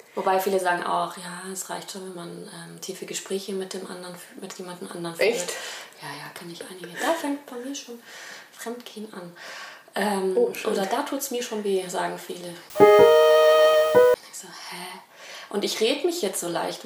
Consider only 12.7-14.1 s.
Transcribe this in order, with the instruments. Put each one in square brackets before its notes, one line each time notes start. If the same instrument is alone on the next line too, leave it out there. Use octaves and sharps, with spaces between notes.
[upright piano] G#4 [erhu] D#5
[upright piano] A#4
B4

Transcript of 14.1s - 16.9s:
Ich so, hä? Und ich rede mich jetzt so leicht.